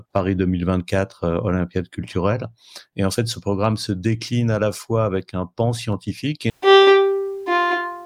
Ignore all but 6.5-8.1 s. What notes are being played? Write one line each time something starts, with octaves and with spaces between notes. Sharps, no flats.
G4
F4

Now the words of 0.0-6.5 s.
Paris 2024 Olympiade culturelle. Et en fait, ce programme se décline à la fois avec un pan scientifique et